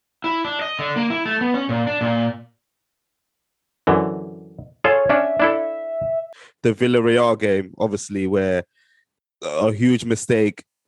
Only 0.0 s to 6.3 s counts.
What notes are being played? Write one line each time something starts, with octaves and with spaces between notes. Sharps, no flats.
E4
D4
D#5
D3
A#3
E4
A3
B3
C#4
A#2
D4
A#2
F#2 D3 E3
F4 G#4 A4 C#5
C#4 D4 E5
D4 E4 A4